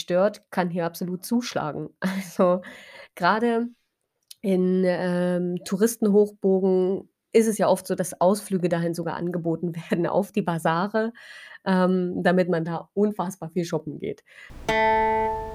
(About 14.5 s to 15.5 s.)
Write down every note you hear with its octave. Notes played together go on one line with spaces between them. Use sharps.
A3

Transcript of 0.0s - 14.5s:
stört, kann hier absolut zuschlagen. Also, grade in, ähm, Touristenhochburgen ist es ja oft so, dass Ausflüge dahin sogar angeboten werden auf die Basare, ähm, damit man da unfassbar viel shoppen geht.